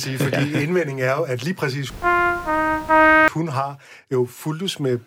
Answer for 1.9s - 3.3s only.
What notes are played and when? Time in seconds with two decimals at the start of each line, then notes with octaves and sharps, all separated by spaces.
2.04 F4
2.47 D#4
2.90 D#4